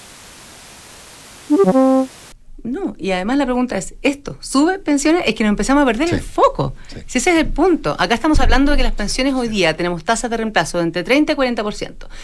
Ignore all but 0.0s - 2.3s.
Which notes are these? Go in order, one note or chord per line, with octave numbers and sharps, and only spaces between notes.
D4
G4
F#3
C4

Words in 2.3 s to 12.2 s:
No, y además la pregunta es, ¿esto sube pensiones? Es que nos empezamos a perder el foco. Si ese es el punto. Acá estamos hablando de que las pensiones hoy día tenemos tasas de reemplazo de entre 30 y 40%,